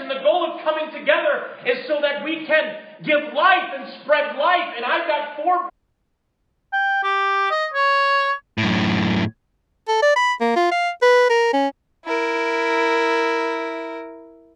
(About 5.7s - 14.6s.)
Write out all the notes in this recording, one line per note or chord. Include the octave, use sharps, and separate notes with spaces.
G5
G4
D#5
C#5
F#2 A2
A4
D5
B5
A#3
F4
F5
B4
A#4
C#4
E4 A#4